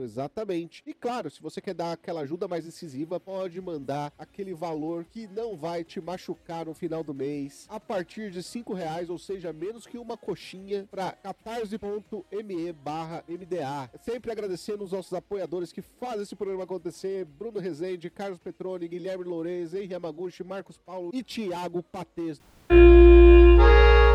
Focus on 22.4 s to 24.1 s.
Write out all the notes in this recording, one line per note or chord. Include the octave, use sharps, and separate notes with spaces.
A#1 F4
G#4 A#4 C#5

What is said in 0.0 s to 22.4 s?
Exatamente. E claro, se você quer dar aquela ajuda mais decisiva, pode mandar aquele valor que não vai te machucar no final do mês. A partir de 5 reais, ou seja, menos que uma coxinha, para catarse.me barra MDA. Sempre agradecendo os nossos apoiadores que fazem esse programa acontecer. Bruno Rezende, Carlos Petroni, Guilherme Lourenço, Henri Yamaguchi, Marcos Paulo e Thiago Patês.